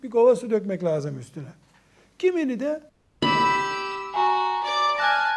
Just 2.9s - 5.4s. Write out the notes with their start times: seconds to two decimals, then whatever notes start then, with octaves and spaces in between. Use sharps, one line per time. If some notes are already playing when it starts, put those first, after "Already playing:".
3.22 G4 B5 E6
4.14 F#4 G#5 A#5
4.63 D5 D6
4.98 G#5 A5 F6 F#6 A#6